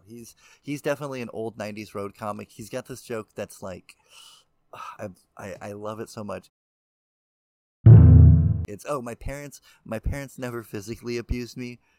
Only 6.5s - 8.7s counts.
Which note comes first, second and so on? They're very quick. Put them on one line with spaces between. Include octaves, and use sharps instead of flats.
A2 D3 E3 E2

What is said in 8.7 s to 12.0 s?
It's oh my parents my parents never physically abused me